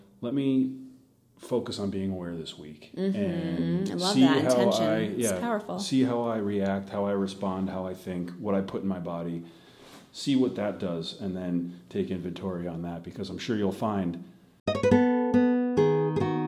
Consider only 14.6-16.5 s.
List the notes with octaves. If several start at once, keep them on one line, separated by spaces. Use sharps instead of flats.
D#5
C#5
B4
B3 A4
B3
D#3 G#4
G#4
D#3 F#4